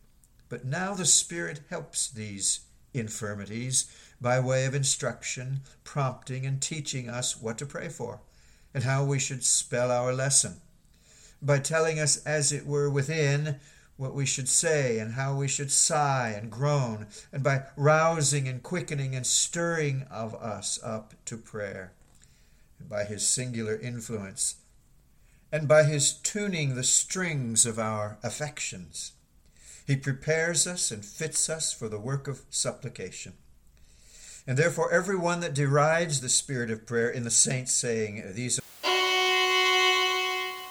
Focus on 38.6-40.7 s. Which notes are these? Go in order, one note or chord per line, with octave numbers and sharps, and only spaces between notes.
F#4 C6